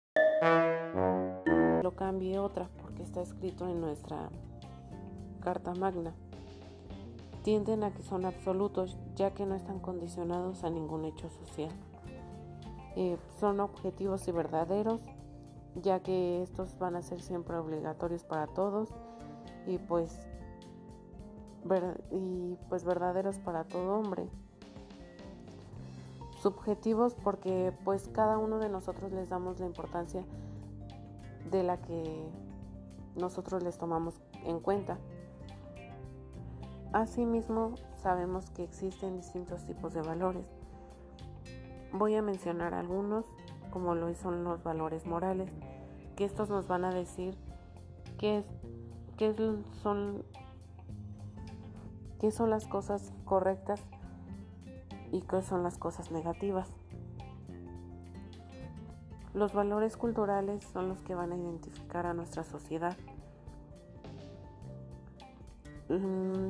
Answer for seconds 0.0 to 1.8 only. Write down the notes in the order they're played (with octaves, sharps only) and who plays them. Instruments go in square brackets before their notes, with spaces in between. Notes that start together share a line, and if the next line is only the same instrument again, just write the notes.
[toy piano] D#5
[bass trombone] E3
F#2
[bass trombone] E2 [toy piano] E4